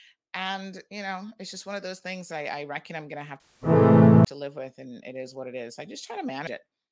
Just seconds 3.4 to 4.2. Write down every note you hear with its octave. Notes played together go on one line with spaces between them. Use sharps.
A2 C3 E3 G#3 A3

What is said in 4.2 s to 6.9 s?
to live with, and it is what it is. I just try to manage it.